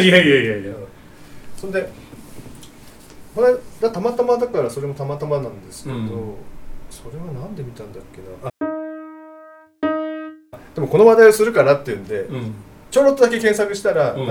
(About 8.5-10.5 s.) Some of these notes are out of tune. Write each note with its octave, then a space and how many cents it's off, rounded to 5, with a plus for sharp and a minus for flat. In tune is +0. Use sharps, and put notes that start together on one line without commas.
D#4 +15
D#4 +10